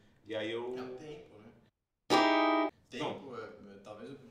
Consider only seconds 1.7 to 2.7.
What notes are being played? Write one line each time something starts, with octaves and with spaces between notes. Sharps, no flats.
D#4 E4 G4 G#4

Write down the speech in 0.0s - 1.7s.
E aí eu. É o tempo, né?